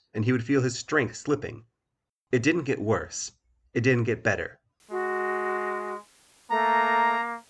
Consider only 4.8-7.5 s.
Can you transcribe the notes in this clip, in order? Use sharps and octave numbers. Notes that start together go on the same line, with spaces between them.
G#3 F#4
A3 A#3 A#5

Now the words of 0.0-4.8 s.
and he would feel his strength slipping. It didn't get worse. It didn't get better,